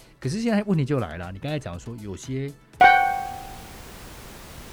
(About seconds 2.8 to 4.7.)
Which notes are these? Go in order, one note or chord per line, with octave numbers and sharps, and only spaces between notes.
F#5 G5